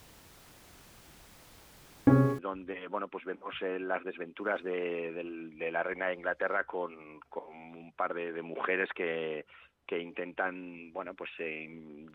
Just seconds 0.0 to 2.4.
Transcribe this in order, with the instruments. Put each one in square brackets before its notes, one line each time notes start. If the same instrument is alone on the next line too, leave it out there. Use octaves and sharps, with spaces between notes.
[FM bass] C3 [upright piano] C#4 G#4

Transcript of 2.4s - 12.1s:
donde bueno pues vemos eh, las desventuras de, del- de la reina de Inglaterra con, con un par de, de mujeres que que intentan bueno pues eh,